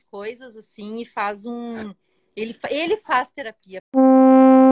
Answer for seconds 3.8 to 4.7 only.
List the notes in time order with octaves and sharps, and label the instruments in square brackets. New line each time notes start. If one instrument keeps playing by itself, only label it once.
[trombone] C4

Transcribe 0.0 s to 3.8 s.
coisas assim e faz um. Ele, ele faz terapia